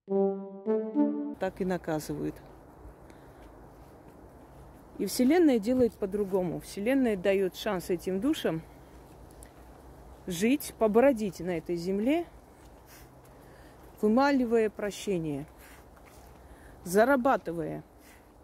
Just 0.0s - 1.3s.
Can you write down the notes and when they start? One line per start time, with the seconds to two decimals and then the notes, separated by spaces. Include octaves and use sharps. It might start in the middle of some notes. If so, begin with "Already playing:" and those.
0.09 G3
0.67 A3
0.95 D4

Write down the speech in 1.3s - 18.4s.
так и наказывают. И Вселенная делает по-другому. Вселенная дает шанс этим душам жить, побродить на этой земле, вымаливая прощение, зарабатывая